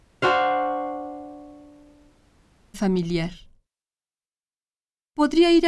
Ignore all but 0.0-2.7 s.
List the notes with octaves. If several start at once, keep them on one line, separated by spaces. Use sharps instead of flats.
D4 F#4 C5 F5